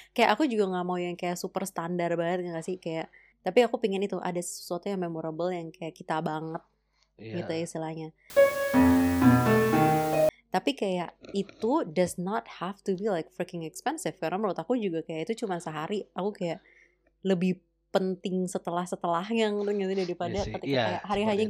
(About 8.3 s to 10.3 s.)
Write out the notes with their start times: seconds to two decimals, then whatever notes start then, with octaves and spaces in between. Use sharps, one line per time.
8.36 C#5
8.74 F2
9.22 B2
9.46 A3
9.73 D#3
10.13 D#5